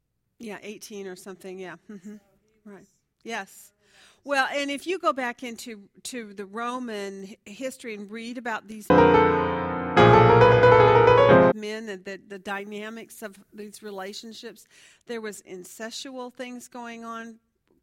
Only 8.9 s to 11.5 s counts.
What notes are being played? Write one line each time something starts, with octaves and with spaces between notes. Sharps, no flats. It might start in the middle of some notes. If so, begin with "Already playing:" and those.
Already playing: F2 D3 F3 G#3 B4 C5
A#4
A4
B1 A#2 F3 G#4
A4
A#4
B4
B4
B4
A4
G#4
A4
A#4
B4
C#5
C3 F3 G#3 C5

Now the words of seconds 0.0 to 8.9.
Yeah, 18 or something, yeah. hmm Right. Yes. Well, and if you go back into to the Roman history and read about these